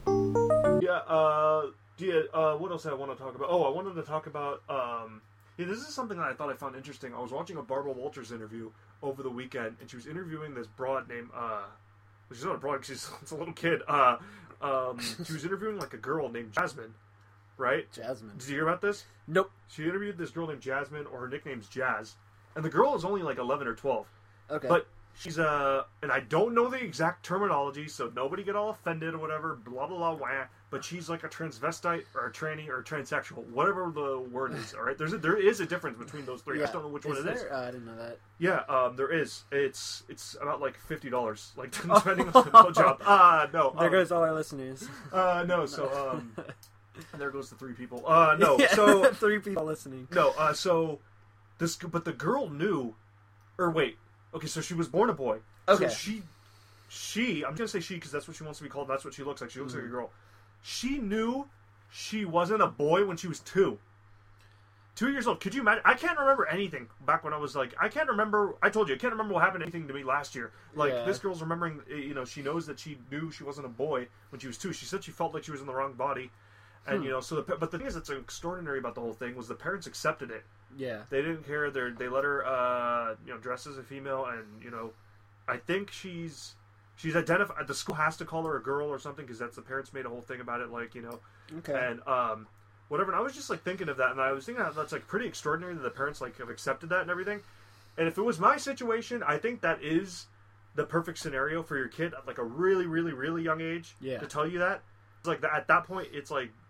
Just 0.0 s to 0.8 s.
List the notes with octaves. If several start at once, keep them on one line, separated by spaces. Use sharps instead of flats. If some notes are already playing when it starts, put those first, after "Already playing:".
A2 A3 D4 G4
A#4
D#5
D3 A3 D#4 F#4 D5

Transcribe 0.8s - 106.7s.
yeah. Uh, yeah. Uh, what else did I want to talk about? Oh, I wanted to talk about. Um, yeah, this is something that I thought I found interesting. I was watching a Barbara Walters interview over the weekend, and she was interviewing this broad named. Uh, well, she's not a broad. She's it's a little kid. Uh, um, she was interviewing like a girl named Jasmine, right? Jasmine. Did you hear about this? Nope. She interviewed this girl named Jasmine, or her nickname's Jazz, and the girl is only like eleven or twelve. Okay. But she's uh and I don't know the exact terminology, so nobody get all offended or whatever, blah blah blah wah. But she's like a transvestite or a tranny or a transsexual, whatever the word is. All right, there's a, there is a difference between those three. I yeah. just don't know which one is it is. Uh, I didn't know that. Yeah, um, there is. It's it's about like fifty dollars, like depending on the job. Uh no, There um, goes all our listeners. uh no. So um, there goes the three people. Uh no, Yeah, so three people listening. no, uh, so this, but the girl knew, or wait, okay, so she was born a boy. Okay. So she, she, I'm gonna say she because that's what she wants to be called. That's what she looks like. She looks Mm-hmm. like a girl. She knew she wasn't a boy when she was two. Two years old. Could you imagine? I can't remember anything back when I was like. I can't remember. I told you I can't remember what happened anything to me last year. Like Yeah. this girl's remembering. eh, You know, she knows that she knew she wasn't a boy when she was two. She said she felt like she was in the wrong body, and Hmm. you know. So the but the thing is that's extraordinary about the whole thing was the parents accepted it. Yeah. They didn't care. They they let her, uh, you know, dress as a female, and you know, I think she's she's identified. The school has to call her a girl or something because that's the parents made a whole thing about it. Like you know, Okay. and um, whatever. And I was just like thinking of that, and I was thinking that that's like pretty extraordinary that the parents like have accepted that and everything. And if it was my situation, I think that is the perfect scenario for your kid at like a really, really, really young age. Yeah. To tell you that, it's like that, at that point, it's like